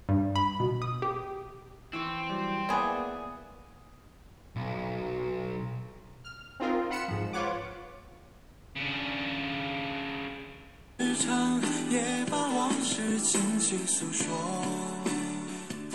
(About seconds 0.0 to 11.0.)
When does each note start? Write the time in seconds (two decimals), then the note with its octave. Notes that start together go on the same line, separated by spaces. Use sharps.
0.09 G2
0.36 B5
0.60 B2
0.82 D#6
1.02 G4
1.93 E3 C4 E4 C#6 E6
2.30 F#3 G3
2.69 A#3 B3 E4 G#4 D5 F#5
4.56 B1
6.24 F6
6.60 C4 D#4 F4 A#4
6.90 F4 F#5 B5 C#7 E7
7.08 G#2 F3
7.33 F4 B4 C#5 F#5 D6
8.76 C#3 D4